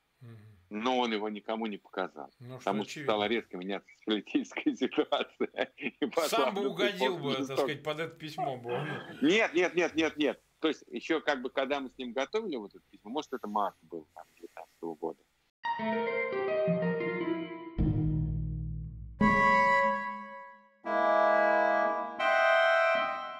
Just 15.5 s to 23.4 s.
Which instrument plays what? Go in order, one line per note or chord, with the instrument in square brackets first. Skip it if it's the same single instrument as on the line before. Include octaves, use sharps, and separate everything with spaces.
[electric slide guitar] A#5
A3
A#4
C5
G4
D#5
F3
A#4
F4
E4
[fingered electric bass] A#1 G#2 D#3
[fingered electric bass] G#3 [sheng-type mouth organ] C#5 B5
[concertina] G#3 A#3 E4
D#5 E5 F#5 G5 C6 E6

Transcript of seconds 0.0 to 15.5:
Но он его никому не показал. Ну, потому что, что стала резко меняться политическая ситуация. Сам бы угодил бы, так сказать, под это письмо было. Нет, нет, нет, нет, нет. То есть еще как бы, когда мы с ним готовили вот это письмо, может, это март был, там, 19 года,